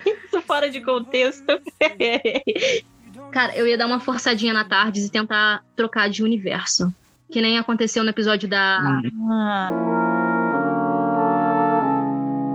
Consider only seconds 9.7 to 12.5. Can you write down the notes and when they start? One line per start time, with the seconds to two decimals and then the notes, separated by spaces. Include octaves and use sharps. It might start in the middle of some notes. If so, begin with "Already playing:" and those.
Already playing: F3 A#3 C#4 E4
9.87 A#4
10.52 D3 F#3 A#3 C#4
11.16 A4
11.80 C#3 E3 G#3